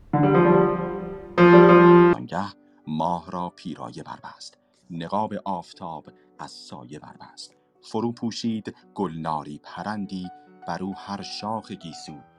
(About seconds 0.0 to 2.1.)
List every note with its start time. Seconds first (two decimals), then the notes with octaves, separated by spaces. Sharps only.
0.13 D3
0.23 G3
0.34 F3
0.45 G3
1.38 F3
1.53 G3
1.69 F3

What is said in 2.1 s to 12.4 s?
آنگه ماه را پیرایه بربست نقاب آفتاب از سایه بربست فرو پوشید گلناری پرندی بر او هر شاخ گیسو